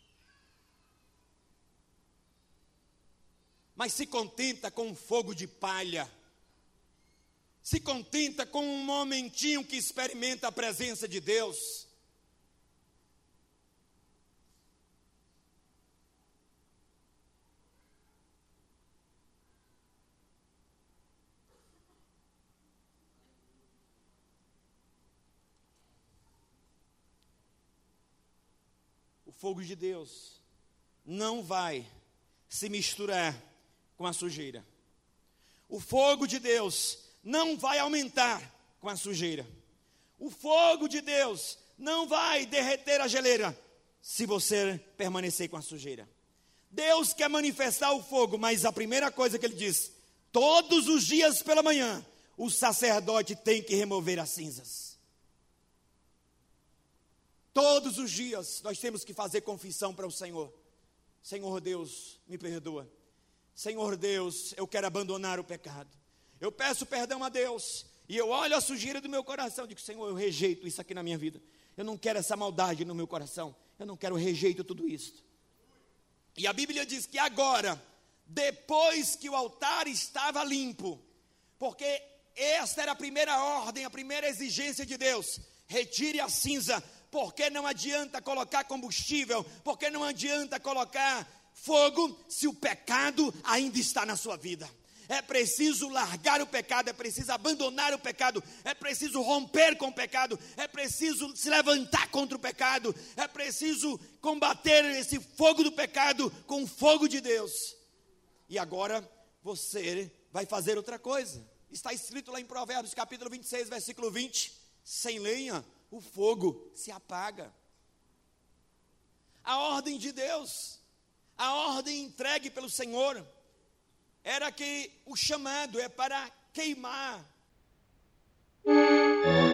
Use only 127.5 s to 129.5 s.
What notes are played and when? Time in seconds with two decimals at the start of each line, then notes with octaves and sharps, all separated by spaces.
128.65 D4 G#4 C#7
129.19 E2 C#5 A6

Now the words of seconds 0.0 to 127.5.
Mas se contenta com um fogo de palha, se contenta com um momentinho que experimenta a presença de Deus. o fogo de Deus não vai se misturar com a sujeira. O fogo de Deus não vai aumentar com a sujeira. O fogo de Deus não vai derreter a geleira se você permanecer com a sujeira. Deus quer manifestar o fogo, mas a primeira coisa que ele diz: todos os dias pela manhã, o sacerdote tem que remover as cinzas. Todos os dias nós temos que fazer confissão para o Senhor. Senhor Deus, me perdoa. Senhor Deus, eu quero abandonar o pecado. Eu peço perdão a Deus. E eu olho a sujeira do meu coração. Digo, Senhor, eu rejeito isso aqui na minha vida. Eu não quero essa maldade no meu coração. Eu não quero, eu rejeito tudo isso. E a Bíblia diz que agora, depois que o altar estava limpo, porque esta era a primeira ordem, a primeira exigência de Deus: retire a cinza, porque não adianta colocar combustível, porque não adianta colocar fogo se o pecado ainda está na sua vida. É preciso largar o pecado, é preciso abandonar o pecado, é preciso romper com o pecado, é preciso se levantar contra o pecado, é preciso combater esse fogo do pecado com o fogo de Deus. E agora você vai fazer outra coisa. Está escrito lá em Provérbios, capítulo 26, versículo 20: sem lenha o fogo se apaga. A ordem de Deus, a ordem entregue pelo Senhor, era que o chamado é para queimar,